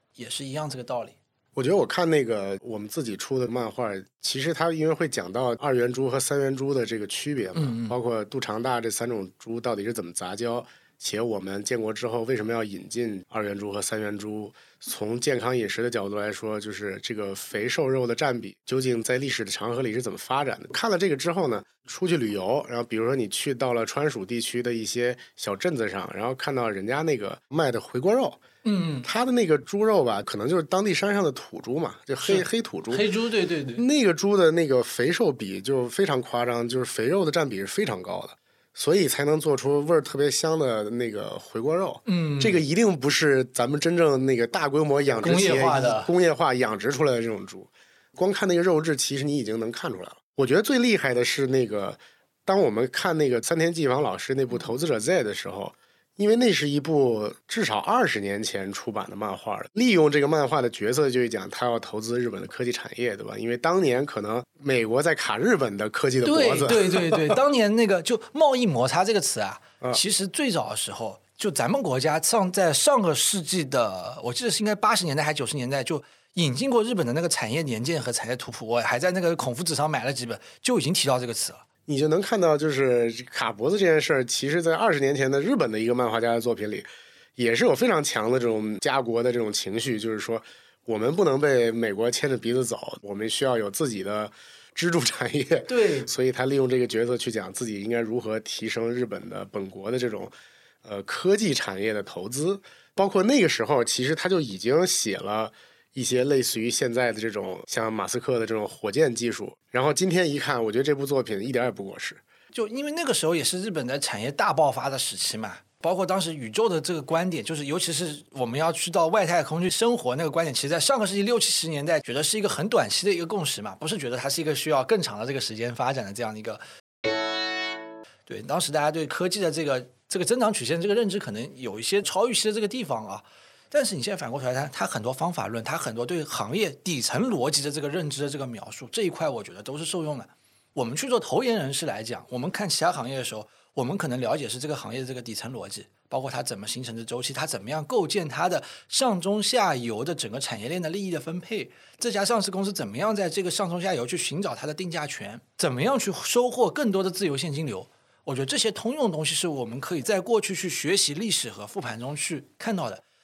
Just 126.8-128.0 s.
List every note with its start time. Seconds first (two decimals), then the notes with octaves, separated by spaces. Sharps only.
127.05 E4 F#4 A4 C#5